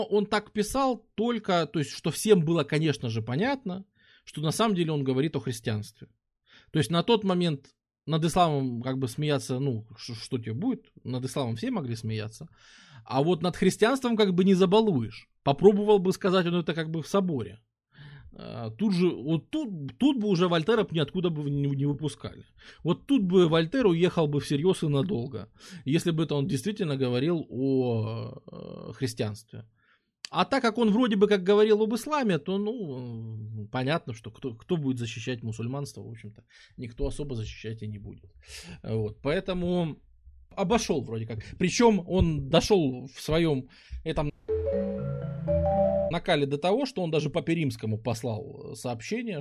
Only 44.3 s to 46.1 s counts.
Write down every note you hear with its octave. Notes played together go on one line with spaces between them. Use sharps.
E2 A4
C#5
G3 B4
C#3
E3
E2 D5
G5
G3
D5
E5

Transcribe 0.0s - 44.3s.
он так писал только, то есть, что всем было, конечно же, понятно, что на самом деле он говорит о христианстве. То есть на тот момент над исламом как бы смеяться, ну, что, тебе будет, над исламом все могли смеяться, а вот над христианством как бы не забалуешь. Попробовал бы сказать он это как бы в соборе. А, тут же, вот тут, тут бы уже Вольтера ниоткуда бы не, не выпускали. Вот тут бы Вольтер уехал бы всерьез и надолго, если бы это он действительно говорил о э, христианстве. А так как он вроде бы как говорил об исламе, то, ну, понятно, что кто, кто будет защищать мусульманство, в общем-то, никто особо защищать и не будет. Вот, поэтому обошел вроде как. Причем он дошел в своем этом